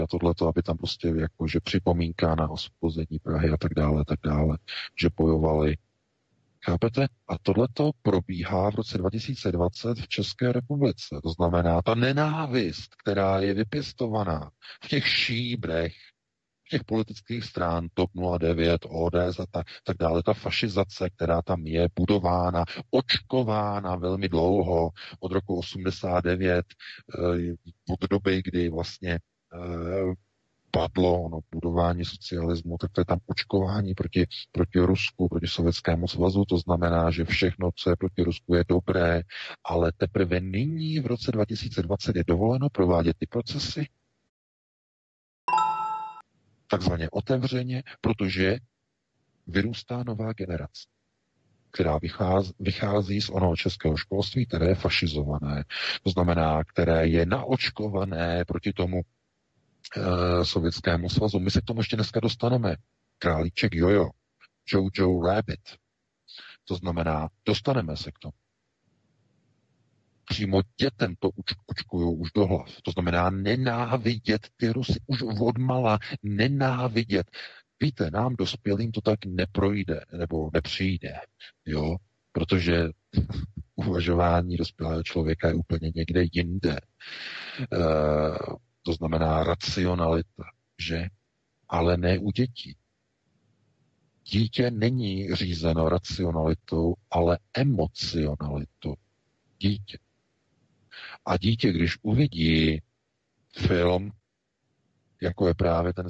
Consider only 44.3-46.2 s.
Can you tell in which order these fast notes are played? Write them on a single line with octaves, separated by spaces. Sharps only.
B5 A5 E6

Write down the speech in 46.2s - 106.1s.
takzvaně otevřeně, protože vyrůstá nová generace která vychází, vychází z onoho českého školství, které je fašizované, to znamená, které je naočkované proti tomu uh, Sovětskému svazu. My se k tomu ještě dneska dostaneme. Králíček Jojo, Jojo Rabbit. To znamená, dostaneme se k tomu. Přímo dětem to očkují už do hlav. To znamená nenávidět ty Rusy už odmala, nenávidět. Víte, nám dospělým to tak neprojde, nebo nepřijde, jo, protože uvažování dospělého člověka je úplně někde jinde. Uh, to znamená racionalita, že? Ale ne u dětí. Dítě není řízeno racionalitou, ale emocionalitou. Dítě. A dítě, když uvidí film, jako je právě ten